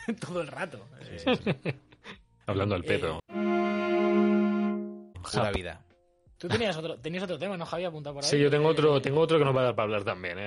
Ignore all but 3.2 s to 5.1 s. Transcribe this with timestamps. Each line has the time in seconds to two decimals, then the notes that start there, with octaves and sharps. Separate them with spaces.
3.31 G#3 F4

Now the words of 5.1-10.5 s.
Eh, Pura vida. Tú tenías otro, tenías otro tema, ¿no, Javi? Apuntado por ahí. Sí, yo tengo otro, tengo otro que nos va a dar para hablar también, ¿eh?